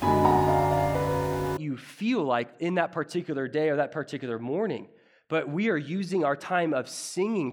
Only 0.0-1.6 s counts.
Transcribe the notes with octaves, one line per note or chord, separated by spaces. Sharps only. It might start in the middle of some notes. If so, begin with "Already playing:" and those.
F#2 D3 G#3 G#5 B5
F#5 A#5
D5 F5
D5 F5
B4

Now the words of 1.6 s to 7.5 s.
you feel like in that particular day or that particular morning, but we are using our time of singing